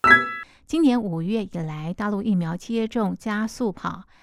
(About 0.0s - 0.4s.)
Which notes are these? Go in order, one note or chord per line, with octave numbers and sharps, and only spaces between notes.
E6 G#6 B6